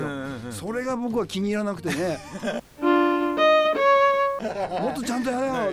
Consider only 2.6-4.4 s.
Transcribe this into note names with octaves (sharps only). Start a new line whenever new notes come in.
D4 F4
D#5
C#5